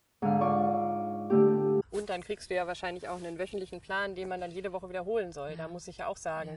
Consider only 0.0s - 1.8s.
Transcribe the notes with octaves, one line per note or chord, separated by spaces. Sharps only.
G#2 D3 F5
F4 D5 C#6 D6
D3 A3 G4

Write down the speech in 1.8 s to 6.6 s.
Und dann kriegst du ja wahrscheinlich auch einen wöchentlichen Plan, den man dann jede Woche wiederholen soll. Da muss ich ja auch sagen, Ja.